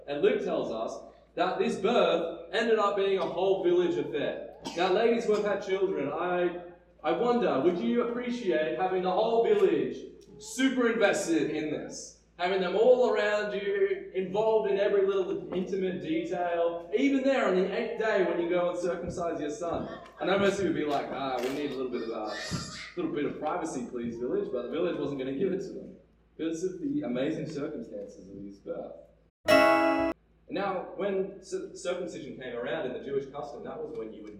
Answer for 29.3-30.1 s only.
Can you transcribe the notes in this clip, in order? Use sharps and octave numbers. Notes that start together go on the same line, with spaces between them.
C#4 E4 G#4 D#5 E5 F#5 E7